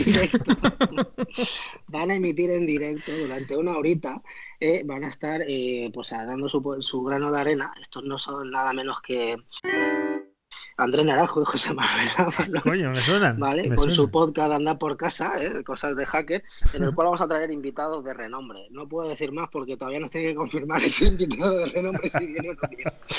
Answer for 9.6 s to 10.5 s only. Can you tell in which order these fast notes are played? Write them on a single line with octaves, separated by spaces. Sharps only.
F#4 G4 D#4 B4 D4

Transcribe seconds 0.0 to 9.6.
directo. van a emitir en directo durante una horita. Eh, van a estar eh, pues dando su, su, grano de arena. Estos no son nada menos que